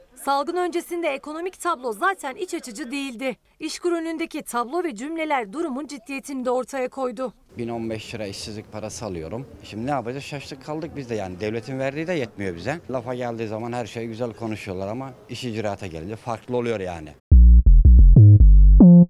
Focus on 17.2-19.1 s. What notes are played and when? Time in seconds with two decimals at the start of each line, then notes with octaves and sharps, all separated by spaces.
17.32 A#1
17.66 E1
17.85 A#1
17.99 F1
18.16 G#2
18.40 G1
18.80 F3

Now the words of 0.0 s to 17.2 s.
Salgın öncesinde ekonomik tablo zaten iç açıcı değildi. İşkur önündeki tablo ve cümleler durumun ciddiyetini de ortaya koydu. 1015 lira işsizlik parası alıyorum. Şimdi ne yapacağız? Şaştık kaldık biz de yani. Devletin verdiği de yetmiyor bize. Lafa geldiği zaman her şey güzel konuşuyorlar ama iş icraata gelince farklı oluyor yani.